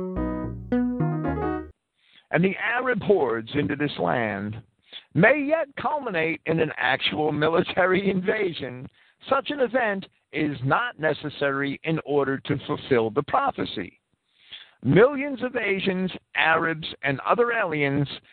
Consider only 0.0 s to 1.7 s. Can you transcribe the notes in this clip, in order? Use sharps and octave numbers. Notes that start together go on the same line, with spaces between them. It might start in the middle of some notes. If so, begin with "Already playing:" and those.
Already playing: F#3
A#1 B3 D#4
A#1
B3
D#3 F4
D#4
C#4 F4
D#2
G#4
D#4 F#4